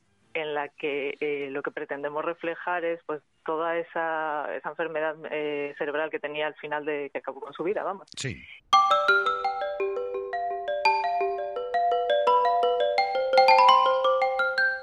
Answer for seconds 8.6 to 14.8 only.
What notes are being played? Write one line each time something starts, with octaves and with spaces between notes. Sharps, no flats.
G5 D6
D5 E6
G4 F6
B4 E6
G5
D5
G4
B4
G4
F5
G4
D5
G4 A5
F5
G4
D5
B4
F5
B4
D5
B4 B5
F5
B4
D5
G5
C5
C5 G5
G5 A5
B5
G5 C6
C5
C5 D6
G5
C5 F6
G5 G6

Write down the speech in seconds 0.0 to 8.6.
en la que eh, lo que pretendemos reflejar es pues toda esa, esa enfermedad eh, cerebral que tenía al final de que acabó con su vida vamos Sí.